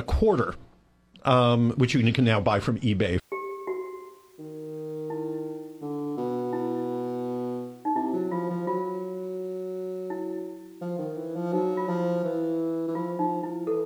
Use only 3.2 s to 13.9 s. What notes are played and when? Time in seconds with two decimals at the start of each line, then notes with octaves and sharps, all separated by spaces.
3.32 G4
3.67 F#4
4.39 D#3
5.10 E4
5.81 D3
6.18 B2
6.53 E4
7.85 D#4
7.95 C3 E4
8.13 F#3
8.31 F3 F4
8.50 F3
8.67 F#3 F4
10.10 E4
10.81 F3
10.99 D#3
11.17 E3
11.36 F3
11.53 F#3 D#4
11.77 F4
11.88 F3 E4
12.25 E3
12.88 E3
12.95 F3 F4
13.19 F3 D#4
13.43 F3 E4
13.67 E3 A4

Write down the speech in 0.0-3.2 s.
quarter, um, which you can now buy from eBay